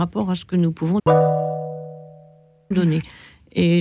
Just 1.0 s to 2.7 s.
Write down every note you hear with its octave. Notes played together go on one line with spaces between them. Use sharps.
D#3 B4 D5 D#5 F#5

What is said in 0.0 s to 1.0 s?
rapport à ce que nous pouvons